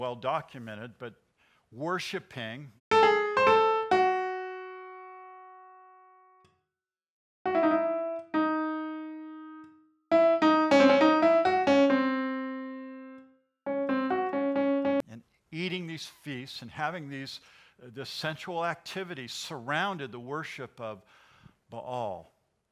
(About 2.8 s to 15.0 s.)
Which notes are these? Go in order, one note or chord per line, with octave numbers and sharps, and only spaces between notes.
A4
G#4
C5
A4
F#4
F#4
E4
D#4
E4
D#4
E4
D#4
C#4
C4
C#4
D#4
E4
F#4
C#4
C4
C#4
C4
F#4
C#4
C#4
C#4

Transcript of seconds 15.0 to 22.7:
and eating these feasts and having these uh, this sensual activity surrounded the worship of Baal.